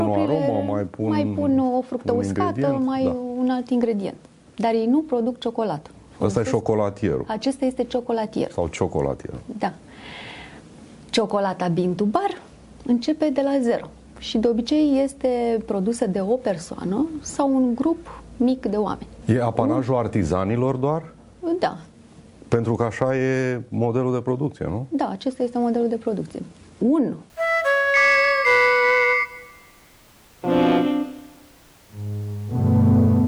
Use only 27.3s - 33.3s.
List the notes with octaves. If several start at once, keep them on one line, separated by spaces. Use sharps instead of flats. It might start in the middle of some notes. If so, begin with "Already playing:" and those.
E5
C#5
D6 B6 C#7
B4 C7
B2 F3 C4 D4
G#2
E2 G2 B2 D3 A3 B3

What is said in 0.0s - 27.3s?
o aromă, mai pun Mai pun o fructă un uscată, mai da. un alt ingredient. Dar ei nu produc ciocolată. Asta e șocolatierul. Acesta este ciocolatier. Sau ciocolatier. Da. Ciocolata Bintu Bar începe de la zero și de obicei este produsă de o persoană sau un grup mic de oameni. E apanajul artizanilor doar? Da. Pentru că așa e modelul de producție, nu? Da, acesta este modelul de producție un